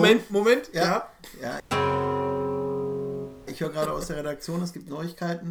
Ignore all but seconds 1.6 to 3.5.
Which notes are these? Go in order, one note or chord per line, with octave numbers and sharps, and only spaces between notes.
F#2 C#3 C4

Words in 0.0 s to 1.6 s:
Moment, Moment. Ja, Ja. ja.